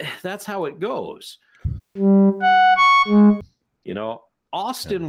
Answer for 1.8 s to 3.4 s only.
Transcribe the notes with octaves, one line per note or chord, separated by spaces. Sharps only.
G3
F#5
C#6
G#3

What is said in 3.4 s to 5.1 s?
You know, Austin yeah.